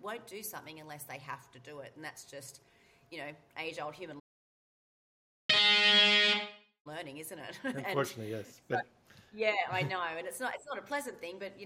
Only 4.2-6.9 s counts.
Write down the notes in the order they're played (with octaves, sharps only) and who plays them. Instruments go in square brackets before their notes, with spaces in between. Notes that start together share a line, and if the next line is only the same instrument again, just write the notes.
[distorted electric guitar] G#4 D#5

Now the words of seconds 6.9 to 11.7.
learning, isn't it? And- Unfortunately, yes. But yeah, I know, and it's not it's not a pleasant thing, but you